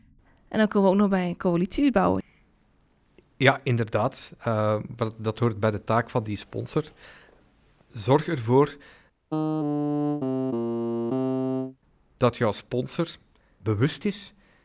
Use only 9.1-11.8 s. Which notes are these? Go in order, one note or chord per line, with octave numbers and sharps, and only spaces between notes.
D#3
D3
C3
A#2
C3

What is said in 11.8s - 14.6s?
dat jouw sponsor bewust is